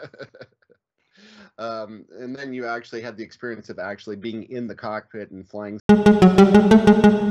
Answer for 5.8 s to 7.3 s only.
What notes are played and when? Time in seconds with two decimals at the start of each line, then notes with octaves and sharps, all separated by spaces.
5.89 G#3
6.06 G#3
6.22 F#3
6.38 G3
6.54 G#3
6.71 A3
6.87 G#3
7.04 G#3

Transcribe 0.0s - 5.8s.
um, and then you actually had the experience of actually being in the cockpit and flying